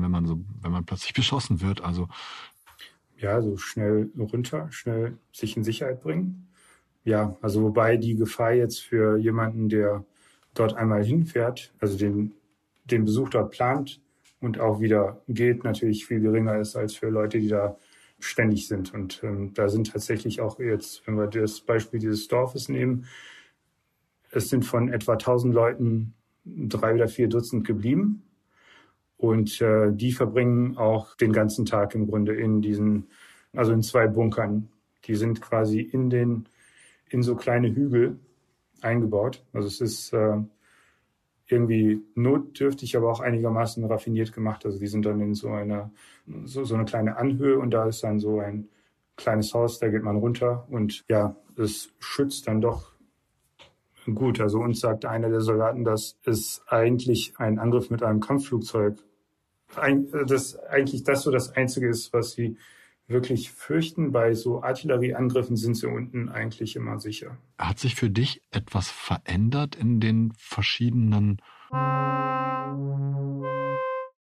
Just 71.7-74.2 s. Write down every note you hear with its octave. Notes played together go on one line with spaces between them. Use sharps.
C#3 C4
C5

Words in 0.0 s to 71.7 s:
wenn man so, wenn man plötzlich beschossen wird? Also ja, so schnell runter, schnell sich in Sicherheit bringen. Ja, also wobei die Gefahr jetzt für jemanden, der dort einmal hinfährt, also den, den Besuch dort plant und auch wieder geht, natürlich viel geringer ist als für Leute, die da ständig sind. Und ähm, da sind tatsächlich auch jetzt, wenn wir das Beispiel dieses Dorfes nehmen, es sind von etwa 1000 Leuten drei oder vier Dutzend geblieben. Und äh, die verbringen auch den ganzen Tag im Grunde in diesen, also in zwei Bunkern. Die sind quasi in den, in so kleine Hügel eingebaut. Also es ist, äh, irgendwie notdürftig, aber auch einigermaßen raffiniert gemacht. Also die sind dann in so einer, so, so eine kleine Anhöhe und da ist dann so ein kleines Haus, da geht man runter und ja, es schützt dann doch gut. Also uns sagt einer der Soldaten, dass es eigentlich ein Angriff mit einem Kampfflugzeug, ein, das eigentlich das so das Einzige ist, was sie wirklich fürchten. Bei so Artillerieangriffen sind sie unten eigentlich immer sicher. Hat sich für dich etwas verändert in den verschiedenen,